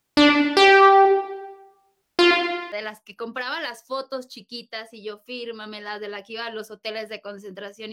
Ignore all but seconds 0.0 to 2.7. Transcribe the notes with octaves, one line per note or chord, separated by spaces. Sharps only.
D4
G4
F4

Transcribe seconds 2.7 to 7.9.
de las que compraba las fotos chiquitas y yo fírmamelas, de la que iba a los hoteles de concentración